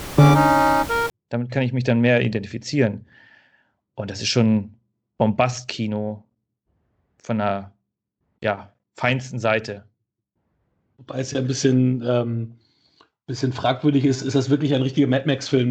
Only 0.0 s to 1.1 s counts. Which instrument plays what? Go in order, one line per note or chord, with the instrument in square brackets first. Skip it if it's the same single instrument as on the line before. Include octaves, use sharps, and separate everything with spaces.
[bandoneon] E2 C#4 D6 [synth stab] D3
[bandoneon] C#4 D#4
A#4